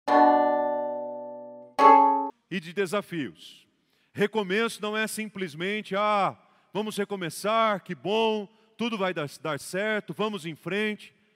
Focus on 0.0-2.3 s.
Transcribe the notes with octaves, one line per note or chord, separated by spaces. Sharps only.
B2 D4
C#4 G#4 A4